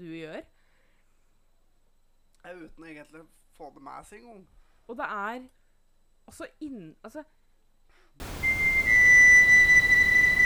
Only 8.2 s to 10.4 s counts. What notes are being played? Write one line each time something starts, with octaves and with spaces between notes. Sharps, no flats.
C7
B6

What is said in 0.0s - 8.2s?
du gjør. Uten egentlig å få det med seg engang. Og det er Altså inn... Altså